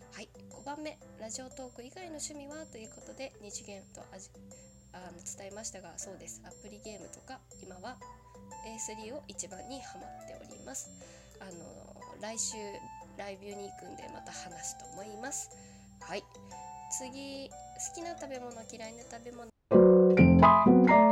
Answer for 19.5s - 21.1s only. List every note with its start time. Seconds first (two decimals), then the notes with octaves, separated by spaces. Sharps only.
19.71 F#3 F#4 B4 C5 D5
20.17 F1 C4 D7
20.42 E5 G#5 B5 C6 D#6
20.66 F#3 B3 C4
20.87 A3 D5 A#5 C7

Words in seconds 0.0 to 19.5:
はい。5番目。ラジオトーク以外の趣味は？ということで2次元とあ の伝えましたがそうです。アプリゲームとか今は A3 を一番にハマっております。あの来週ライブに行くんでまた話すと思います。はい。次好きな食べ物嫌いな食べ物。